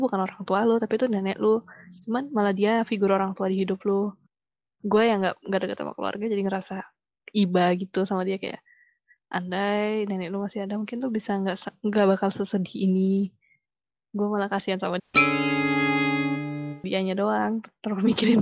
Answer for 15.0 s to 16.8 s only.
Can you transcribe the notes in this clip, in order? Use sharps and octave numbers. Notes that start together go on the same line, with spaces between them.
D3 C#4 G#4 E6 D7 D#7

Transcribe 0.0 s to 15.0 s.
bukan orang tua lu tapi itu nenek lu. Cuman malah dia figur orang tua di hidup lu. Gue yang nggak nggak deket sama keluarga jadi ngerasa iba gitu sama dia kayak andai nenek lu masih ada mungkin lu bisa nggak nggak bakal sesedih ini. Gue malah kasihan sama